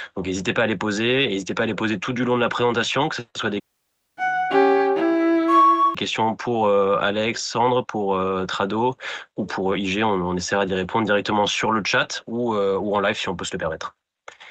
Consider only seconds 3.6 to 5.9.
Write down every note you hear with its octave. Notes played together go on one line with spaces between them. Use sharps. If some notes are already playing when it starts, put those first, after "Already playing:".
F#5
C#4 G4
E4
C#6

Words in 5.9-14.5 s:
questions pour Alex, Sandre, pour Trado ou pour IG. On, on essaiera d'y répondre directement sur le chat ou, ou en live si on peut se le permettre.